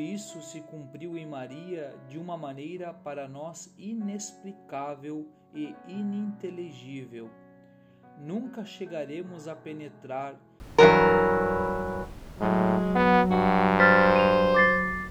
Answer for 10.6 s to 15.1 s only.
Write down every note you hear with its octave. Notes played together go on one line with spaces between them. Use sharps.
G2 E3 F#3 A#4
A2 F#3 G#3
B3 F#5
G2 F#4
C5 F6 A6 B6
D#7 F7
D6 A6 C7